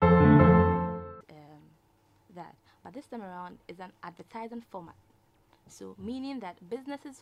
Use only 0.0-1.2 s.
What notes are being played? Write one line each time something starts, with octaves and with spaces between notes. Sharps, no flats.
F2 A4 C5
D3 A3
F2 A4 C5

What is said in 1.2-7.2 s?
um, that. But this time around is an advertising format. So meaning that businesses